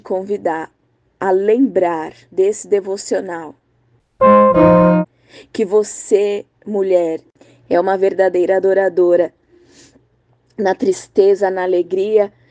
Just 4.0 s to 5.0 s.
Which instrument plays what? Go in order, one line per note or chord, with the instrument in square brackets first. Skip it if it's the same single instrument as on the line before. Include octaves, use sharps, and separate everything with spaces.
[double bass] G#3 [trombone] C5
[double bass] F3 D#4 [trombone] C5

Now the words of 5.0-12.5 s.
que você, mulher, é uma verdadeira adoradora. Na tristeza, na alegria,